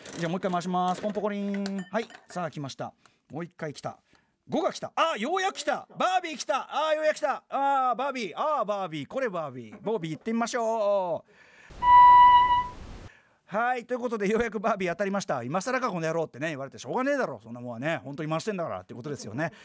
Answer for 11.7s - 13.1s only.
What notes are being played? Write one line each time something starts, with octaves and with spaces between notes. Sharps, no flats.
B5